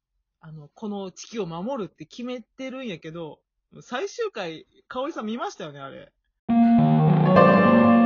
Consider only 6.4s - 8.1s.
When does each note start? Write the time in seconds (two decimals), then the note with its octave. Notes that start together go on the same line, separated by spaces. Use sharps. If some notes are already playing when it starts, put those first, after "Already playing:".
6.50 A#3
6.78 D#3
7.07 F#3
7.25 C#5
7.36 G#2 C5 D5
7.65 A#3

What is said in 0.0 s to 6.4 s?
あの、この地球を守るって決めてるんやけど、最終回、かおりさん見ましたよね、あれ。